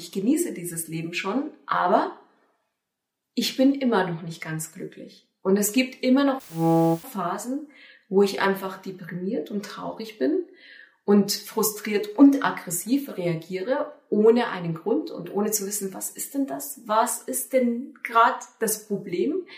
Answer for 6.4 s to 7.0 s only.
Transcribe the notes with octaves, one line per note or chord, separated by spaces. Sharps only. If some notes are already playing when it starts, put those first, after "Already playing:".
E3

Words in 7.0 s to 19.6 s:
Phasen, wo ich einfach deprimiert und traurig bin und frustriert und aggressiv reagiere, ohne einen Grund und ohne zu wissen, was ist denn das? Was ist denn gerade das Problem?